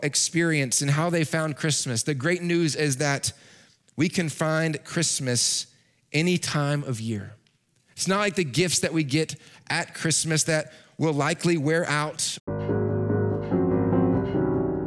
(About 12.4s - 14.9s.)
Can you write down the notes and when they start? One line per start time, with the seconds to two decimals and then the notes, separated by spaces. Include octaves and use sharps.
12.47 G#1
12.68 G#2 F#3 A#3
12.89 G#1
13.09 G#2 F#3 A#3
13.31 G#1
13.51 F#2 F3 C4 F#4
13.71 G#1
13.92 F#2 F3 C4 F#4
14.13 C2
14.33 C3 D#3 F#3 C#4
14.54 C2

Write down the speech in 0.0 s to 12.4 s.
experienced and how they found Christmas, the great news is that we can find Christmas any time of year. It's not like the gifts that we get at Christmas that will likely wear out